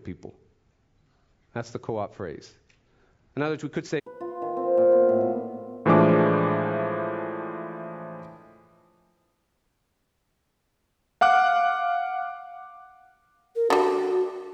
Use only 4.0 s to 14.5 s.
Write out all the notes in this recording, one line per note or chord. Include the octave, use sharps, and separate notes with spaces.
B4
F4
D#3
C4
A#2
B3
A2
B2
A2 E3 F3 G#3 D4 D6
F5 F#5 D6 F#6
A#4
D3 G3 F#4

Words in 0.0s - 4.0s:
people. That's the co op phrase. In other words, we could say